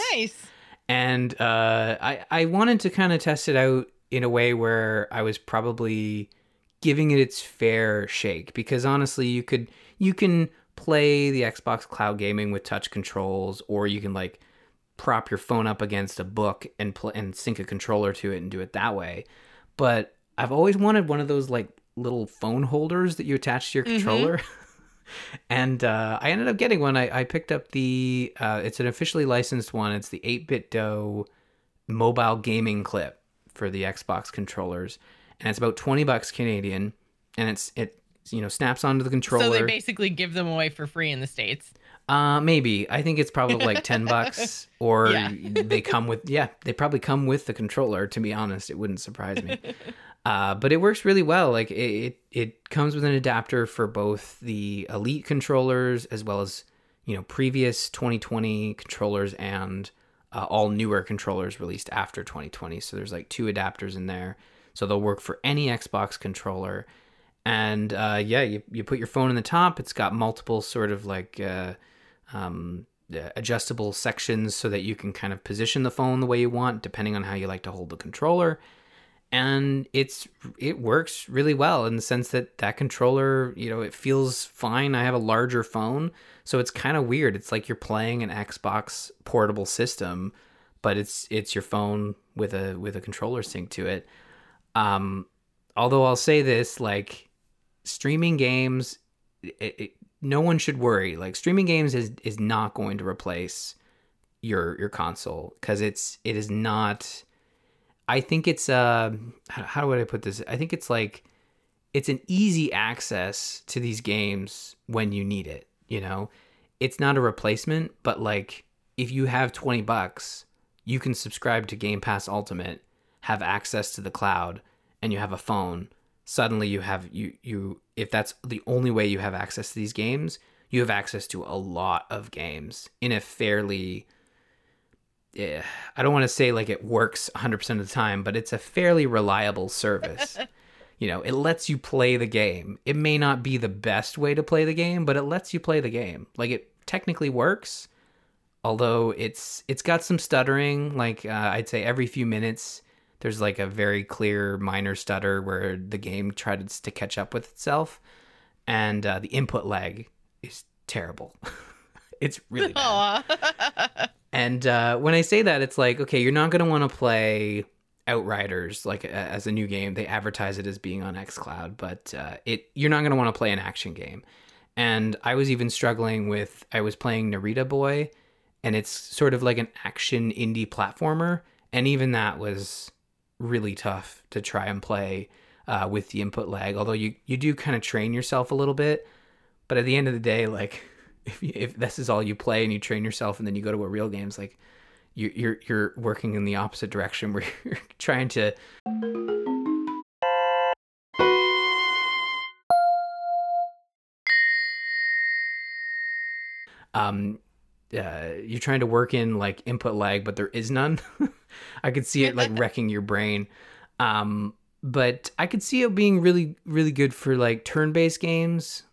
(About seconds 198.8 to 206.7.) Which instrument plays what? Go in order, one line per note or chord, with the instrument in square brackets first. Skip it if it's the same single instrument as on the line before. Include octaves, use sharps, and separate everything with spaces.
[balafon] A3
A#4
F4
G#4
C4
D#4
B5
[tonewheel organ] C5 F5 A5 B5
[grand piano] F#4 B4 [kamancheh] C6
[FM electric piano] F5
[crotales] A#6 C7